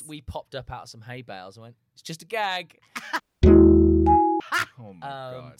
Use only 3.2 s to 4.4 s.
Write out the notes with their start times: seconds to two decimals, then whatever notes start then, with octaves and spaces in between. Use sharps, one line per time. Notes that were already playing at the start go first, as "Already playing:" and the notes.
3.43 D#2 G#3 E4 F#4
4.06 G#5